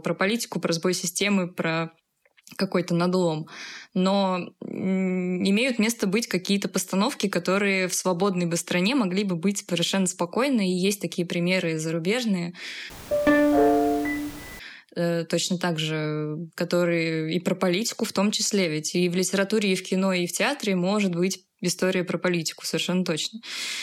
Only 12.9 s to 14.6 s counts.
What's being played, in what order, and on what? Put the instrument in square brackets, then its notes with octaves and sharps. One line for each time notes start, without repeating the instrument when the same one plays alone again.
[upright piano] D5
[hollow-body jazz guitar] D4
[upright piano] A4 C#5 F5
B6